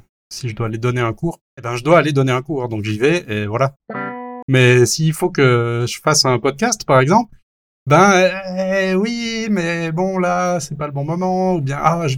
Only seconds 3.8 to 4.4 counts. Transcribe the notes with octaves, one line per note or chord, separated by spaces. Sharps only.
A3
C#3 G3 B3